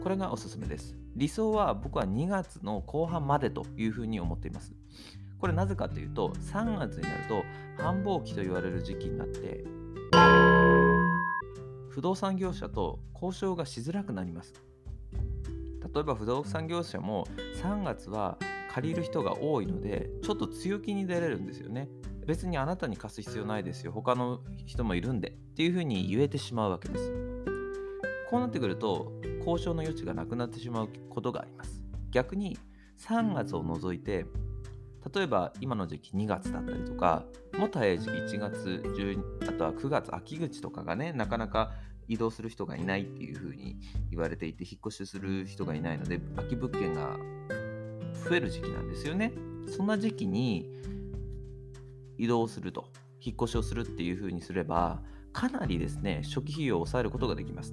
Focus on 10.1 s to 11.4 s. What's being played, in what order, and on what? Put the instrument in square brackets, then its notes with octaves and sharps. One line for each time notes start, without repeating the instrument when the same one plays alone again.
[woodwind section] C#2 [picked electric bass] F3 [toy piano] B4 A5 [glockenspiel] B5 C6 G#6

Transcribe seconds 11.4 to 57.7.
不動産業者と交渉がしづらくなります例えば不動産業者も 3月は 借りる人が多いのでちょっと強気に出れるんですよね別にあなたに貸す必要ないですよ他の人もいるんでっていうふうに言えてしまうわけですこうなってくると交渉の余地がなくなってしまうことがあります。逆に 3月を除いて 例えば今の時期2月だったりとか もっと早い時期1月12あとは9月秋口とかがねなかなか 移動する人がいないっていう風に言われていて引っ越しする人がいないので空き物件が増える時期なんですよね。そんな時期に移動すると引っ越しをするっていう風にすればかなりですね初期費用を抑えることができます。